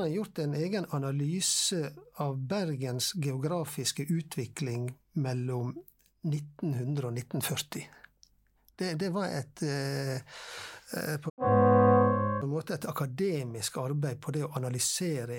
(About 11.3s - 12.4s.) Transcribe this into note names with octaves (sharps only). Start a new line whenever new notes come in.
G#2 B3 C5 C#5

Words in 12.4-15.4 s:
en måte et akademisk arbeid på det å analysere